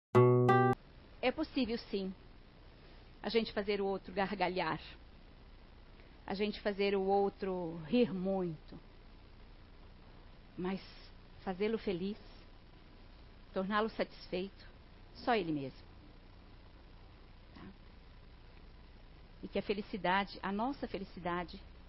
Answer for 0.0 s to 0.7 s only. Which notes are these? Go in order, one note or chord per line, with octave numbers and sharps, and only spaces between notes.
B2
G4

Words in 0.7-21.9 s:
é possível sim a gente fazer o outro gargalhar, a gente fazer o outro rir muito, mas fazê-lo feliz, torná-lo satisfeito, só Ele mesmo. Tá? E que a felicidade, a nossa felicidade,